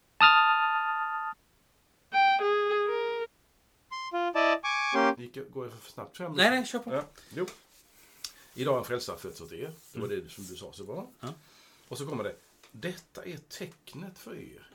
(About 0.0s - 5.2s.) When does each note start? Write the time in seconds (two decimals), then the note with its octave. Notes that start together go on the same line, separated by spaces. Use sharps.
0.21 A5 D#6 F6 A6
2.13 G5
2.42 G#4
2.87 A#4
3.92 C6
4.13 F4
4.35 E4 D5 D#5 A5
4.64 G#5 C#6 D6
4.94 A#3 C#4 G4 C6